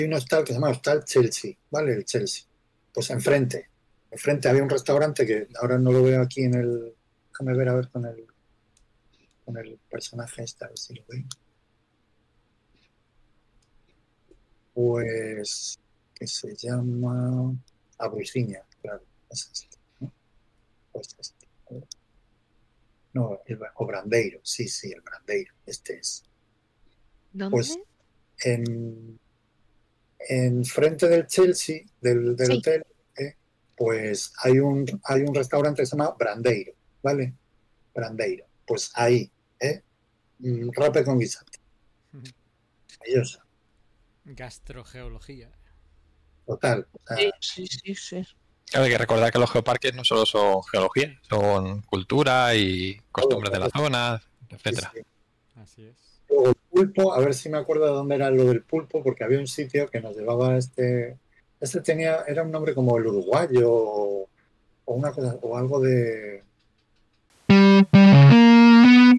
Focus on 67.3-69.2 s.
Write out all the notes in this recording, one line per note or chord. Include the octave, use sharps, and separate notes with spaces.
G3
G3
C#3
A#3
B3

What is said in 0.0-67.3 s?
un hostal que se llama Hostal Chelsea, ¿vale? El Chelsea. Pues enfrente, enfrente había un restaurante que ahora no lo veo aquí en el. Déjame ver a ver con el con el personaje este, a ver si lo veo. Pues que se llama Abruciña, claro, es este, ¿no? Pues este. No, el, o Brandeiro, sí, sí, el Brandeiro, este es. ¿Dónde? Pues en, en frente del Chelsea, del, del Sí. hotel, pues hay un, hay un restaurante que se llama Brandeiro, ¿vale? Brandeiro. Pues ahí, ¿eh? Mm, Rape con guisante. Maravilloso. Gastrogeología. Total. o sea, Sí, sí, sí. Claro, hay que recordar que los geoparques no solo son geología, son cultura y costumbres de la zona, etcétera. sí, sí. Así es. Luego el pulpo, a ver si me acuerdo de dónde era lo del pulpo, porque había un sitio que nos llevaba a este. Este tenía, era un nombre como el uruguayo o, o una cosa, o algo de.